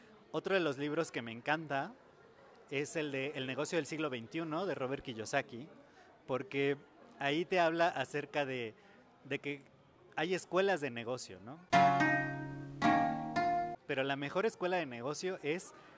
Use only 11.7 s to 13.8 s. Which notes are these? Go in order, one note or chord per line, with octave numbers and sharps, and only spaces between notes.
C#3 F#3 C#4 F4
D#4
D#3 A#3 C#4
F4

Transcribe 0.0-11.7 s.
Otro de los libros que me encanta es el de El negocio del siglo XXI de Robert Kiyosaki, porque ahí te habla acerca de, de que hay escuelas de negocio, ¿no?